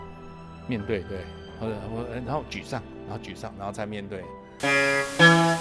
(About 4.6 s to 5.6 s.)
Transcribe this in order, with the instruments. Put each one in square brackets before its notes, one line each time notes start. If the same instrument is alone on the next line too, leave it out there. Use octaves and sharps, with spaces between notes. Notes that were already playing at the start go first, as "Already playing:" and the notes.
[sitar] C#3
E3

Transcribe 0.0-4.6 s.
面对，对，或者或然后沮丧，然后沮丧，然后再面对。